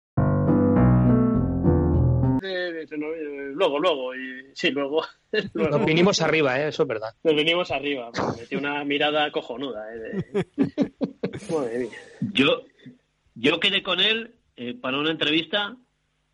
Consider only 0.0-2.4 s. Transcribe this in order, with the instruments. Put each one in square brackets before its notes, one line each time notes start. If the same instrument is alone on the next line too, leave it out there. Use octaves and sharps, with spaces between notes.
[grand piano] G1
G2 E3 B3
B1
B2 A3
F1
E2 D3 F3
E1
C3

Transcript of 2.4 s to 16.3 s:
De, eh, luego, luego. Y sí, luego. luego. Nos vinimos arriba, ¿eh? Eso es verdad. Nos vinimos arriba. una mirada cojonuda. Eh, de- Madre mía. Yo, yo quedé con él eh, para una entrevista